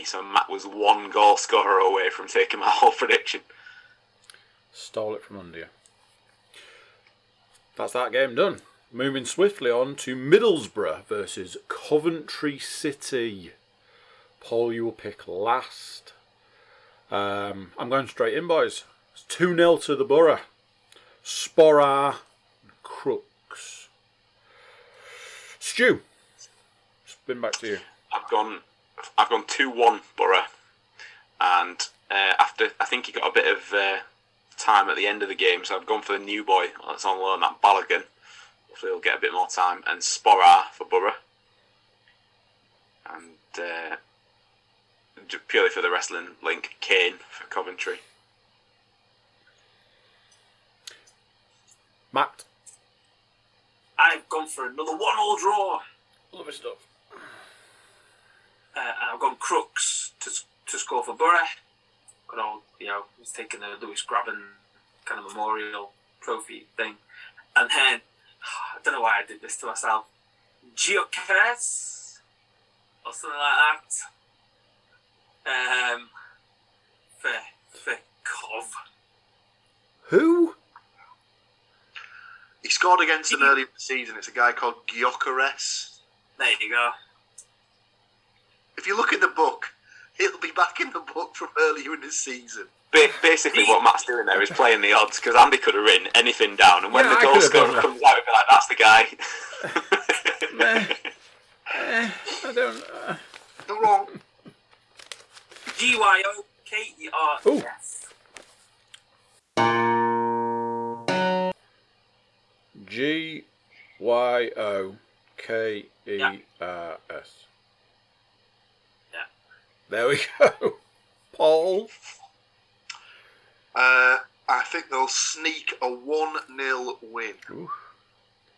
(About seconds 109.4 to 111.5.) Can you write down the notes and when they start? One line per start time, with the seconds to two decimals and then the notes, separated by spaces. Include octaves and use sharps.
109.57 A#2
111.08 F#3